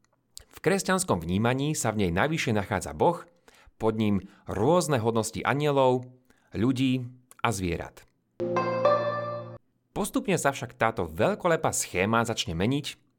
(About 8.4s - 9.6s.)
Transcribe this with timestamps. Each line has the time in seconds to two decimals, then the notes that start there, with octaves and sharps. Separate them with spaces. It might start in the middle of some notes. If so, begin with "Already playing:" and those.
Already playing: A#2 F3 C4
8.56 C5
8.85 D5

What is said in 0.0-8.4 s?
V kresťanskom vnímaní sa v nej najvyššie nachádza Boh pod ním rôzne hodnosti anielov, ľudí a zvierat.